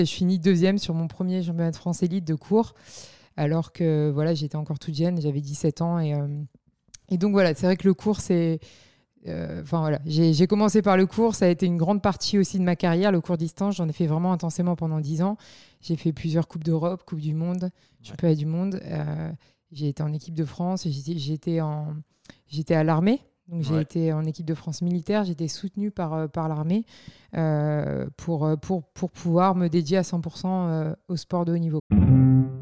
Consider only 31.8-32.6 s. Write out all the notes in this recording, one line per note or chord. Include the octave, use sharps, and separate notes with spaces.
G#2
F2
A2
C3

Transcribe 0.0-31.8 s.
Et je finis deuxième sur mon premier championnat de France élite de cours, alors que voilà, j'étais encore toute jeune, j'avais 17 ans. Et, euh, et donc, voilà, c'est vrai que le cours, c'est euh, enfin voilà, j'ai commencé par le cours, ça a été une grande partie aussi de ma carrière, le cours distance. J'en ai fait vraiment intensément pendant dix ans. J'ai fait plusieurs coupes d'Europe, coupes du monde, championnat du monde. Euh, j'ai été en équipe de France, j'étais à l'armée. Donc j'ai été en équipe de France militaire, j'étais soutenue par, euh, par l'armée euh, pour, pour, pour pouvoir me dédier à 100% au sport de haut niveau.